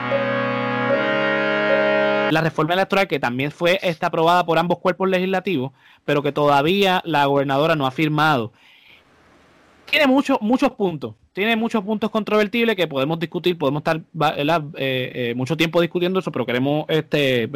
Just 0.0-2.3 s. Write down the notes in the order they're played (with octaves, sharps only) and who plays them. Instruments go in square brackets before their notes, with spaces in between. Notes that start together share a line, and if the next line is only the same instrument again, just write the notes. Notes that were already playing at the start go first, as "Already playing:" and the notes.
Already playing: [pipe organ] B2 G#3 C#4
[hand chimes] C#5
[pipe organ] C#3 G#3 D#4 A#4 [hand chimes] C#5
[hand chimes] C#5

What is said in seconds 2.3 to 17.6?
la reforma electoral que también fue está aprobada por ambos cuerpos legislativos, pero que todavía la gobernadora no ha firmado. Tiene muchos muchos puntos tiene muchos puntos controvertibles que podemos discutir, podemos estar eh, eh, mucho tiempo discutiendo eso, pero queremos este,